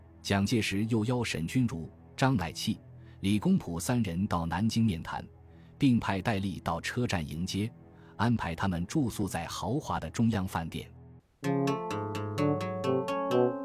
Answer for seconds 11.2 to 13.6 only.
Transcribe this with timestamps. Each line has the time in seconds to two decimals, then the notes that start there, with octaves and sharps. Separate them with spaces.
11.44 C#3 F3
11.67 A3
11.90 G#2
12.15 G#2
12.38 D3 F#3
12.61 F#3
12.84 C3 A3
13.08 C#4
13.31 B2 C4